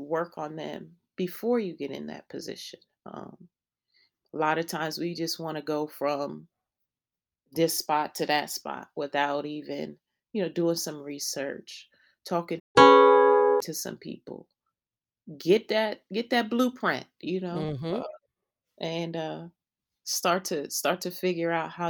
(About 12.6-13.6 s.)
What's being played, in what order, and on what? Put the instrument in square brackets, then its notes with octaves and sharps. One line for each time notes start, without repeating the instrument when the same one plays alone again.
[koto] C#4 [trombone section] G#4 [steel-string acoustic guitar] B4